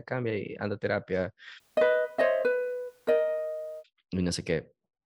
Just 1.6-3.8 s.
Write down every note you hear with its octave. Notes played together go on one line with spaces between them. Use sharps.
B4 D#5
C5 C#5 D#5 E5
B4
A#4 D#5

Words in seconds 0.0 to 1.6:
cambia y anda a terapia